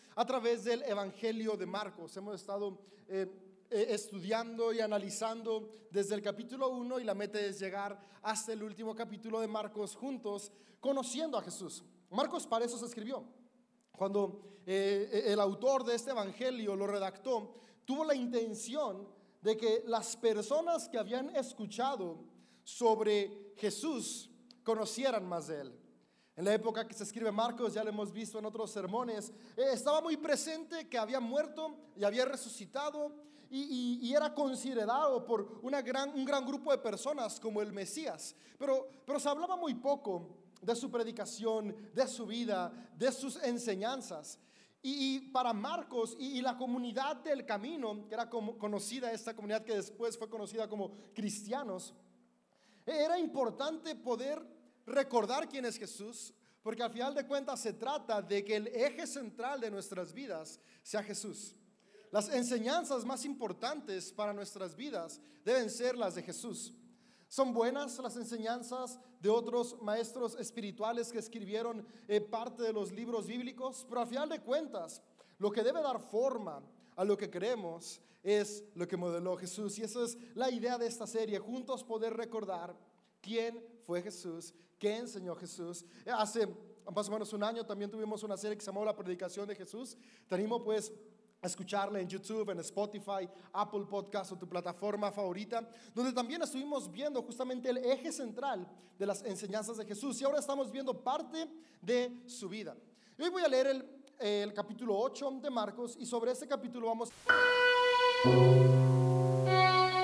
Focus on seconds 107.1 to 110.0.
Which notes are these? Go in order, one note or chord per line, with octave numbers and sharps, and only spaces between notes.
B4 F#6
C3 F#4
F#4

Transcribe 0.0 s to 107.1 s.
a través del Evangelio de Marcos. Hemos estado eh, eh, estudiando y analizando desde el capítulo 1 y la meta es llegar hasta el último capítulo de Marcos juntos, conociendo a Jesús. Marcos para eso se escribió. Cuando eh, el autor de este evangelio lo redactó, tuvo la intención de que las personas que habían escuchado sobre Jesús conocieran más de él. En la época que se escribe Marcos, ya lo hemos visto en otros sermones, eh, estaba muy presente que había muerto y había resucitado y, era considerado por una gran, un gran grupo de personas como el Mesías. Pero, pero se hablaba muy poco de su predicación, de su vida, de sus enseñanzas. Y, para Marcos y, la comunidad del camino, que era conocida, esta comunidad que después fue conocida como cristianos, era importante poder recordar quién es Jesús, porque al final de cuentas se trata de que el eje central de nuestras vidas sea Jesús. Las enseñanzas más importantes para nuestras vidas deben ser las de Jesús. Son buenas las enseñanzas de otros maestros espirituales que escribieron eh, parte de los libros bíblicos, pero al final de cuentas, lo que debe dar forma a lo que creemos es lo que modeló Jesús. Y esa es la idea de esta serie, juntos poder recordar quién fue Jesús, qué enseñó Jesús. Hace más o menos un año también tuvimos una serie que se llamó La Predicación de Jesús. Te animo escucharla en YouTube, en Spotify, Apple Podcast o tu plataforma favorita, donde también estuvimos viendo justamente el eje central de las enseñanzas de Jesús y ahora estamos viendo parte de su vida. hoy voy a leer el, el capítulo 8 de Marcos y sobre este capítulo vamos